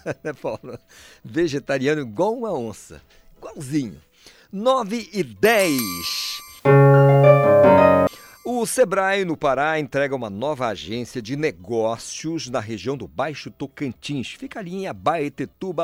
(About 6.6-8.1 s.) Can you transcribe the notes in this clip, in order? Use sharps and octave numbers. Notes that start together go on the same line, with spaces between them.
C#3
F6
F5
D5
G#2
F#2
D#5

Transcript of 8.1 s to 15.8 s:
O Sebrae no Pará entrega uma nova agência de negócios na região do Baixo Tocantins. Fica ali em Abaetetuba.